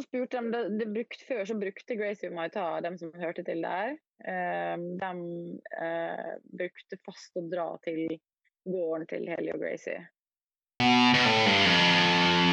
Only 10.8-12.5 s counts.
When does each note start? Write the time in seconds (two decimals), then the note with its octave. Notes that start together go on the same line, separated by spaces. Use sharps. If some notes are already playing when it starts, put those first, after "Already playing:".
Already playing: B2
11.14 B2
11.25 A2
11.46 G2
11.65 F2